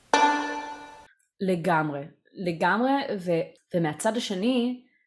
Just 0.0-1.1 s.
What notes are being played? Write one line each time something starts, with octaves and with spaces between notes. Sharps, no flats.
D4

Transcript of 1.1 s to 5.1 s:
לגמרי לגמרי ו, ומהצד השני